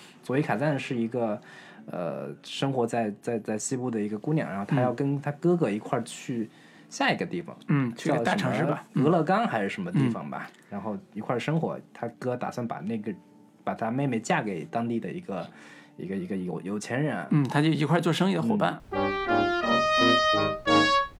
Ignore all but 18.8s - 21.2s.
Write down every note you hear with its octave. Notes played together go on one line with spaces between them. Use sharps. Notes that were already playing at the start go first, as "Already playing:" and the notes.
G2 G3 C#4 G4
G#2 G3 A#3 C#4 F4
C#2 C#3 G3 A#3 D#5
A#2 G3 C4
G#2 D#3 G3
G#2 D#3 A#3 C#4 C#5